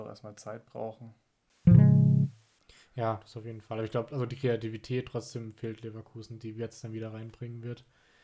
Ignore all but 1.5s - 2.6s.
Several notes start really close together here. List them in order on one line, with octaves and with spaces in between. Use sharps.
F3 A2 C#3 G#3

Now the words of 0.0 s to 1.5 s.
auch erstmal Zeit brauchen.